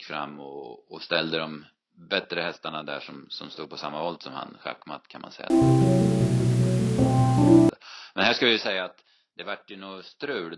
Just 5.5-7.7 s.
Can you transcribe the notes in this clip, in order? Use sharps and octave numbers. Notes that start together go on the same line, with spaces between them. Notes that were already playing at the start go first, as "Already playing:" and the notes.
Already playing: C4 E4
C3
F#3
A3
B2
B2
F#3
A3
B2 C4
B2
F#3 D4
E4